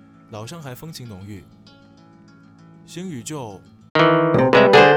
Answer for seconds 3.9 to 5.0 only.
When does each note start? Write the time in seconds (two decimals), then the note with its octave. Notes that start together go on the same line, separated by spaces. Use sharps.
3.95 D#3 E3
4.34 B1 C3
4.53 C3 G3 G#3 B4 E5
4.73 D3 D4 G#4 C5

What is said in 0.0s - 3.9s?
老上海风情浓郁。新与旧，